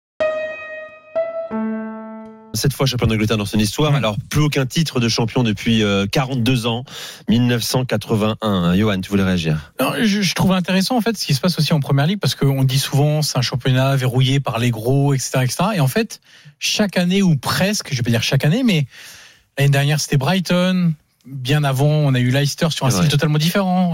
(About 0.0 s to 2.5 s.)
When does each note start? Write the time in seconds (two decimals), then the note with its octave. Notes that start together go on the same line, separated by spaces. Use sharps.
0.20 D#5
1.16 E5
1.51 A3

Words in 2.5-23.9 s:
Sept fois champion d'Angleterre dans son histoire. Alors plus aucun titre de champion depuis euh, 42 ans, 1981. Hein. Johan, tu voulais réagir? Non, je, je trouve intéressant en fait ce qui se passe aussi en première ligue parce qu'on dit souvent c'est un championnat verrouillé par les gros, etc., etc. Et en fait, chaque année ou presque, je vais pas dire chaque année, mais l'année dernière c'était Brighton. Bien avant, on a eu Leicester sur un style totalement différent.